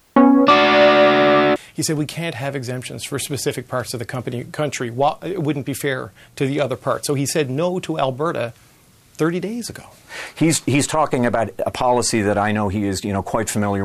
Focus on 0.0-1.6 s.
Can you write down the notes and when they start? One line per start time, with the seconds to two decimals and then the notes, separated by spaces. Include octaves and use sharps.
0.16 B3 C#4
0.48 D4 F#4 D5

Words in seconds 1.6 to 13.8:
He said we can't have exemptions for specific parts of the company, country. it wouldn't be fair to the other parts. So he said no to Alberta 30 days ago. He's, he's talking about a policy that I know he is you know, quite familiar